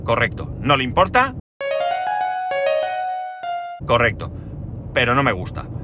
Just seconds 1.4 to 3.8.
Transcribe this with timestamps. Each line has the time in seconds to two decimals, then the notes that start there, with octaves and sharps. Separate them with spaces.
1.61 C#5
1.71 D#5
1.80 F5
1.91 F#5
2.07 G#5
2.21 F#5
2.51 C#5
2.66 D#5
2.83 F#5
3.43 F5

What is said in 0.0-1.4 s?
Correcto. ¿No le importa?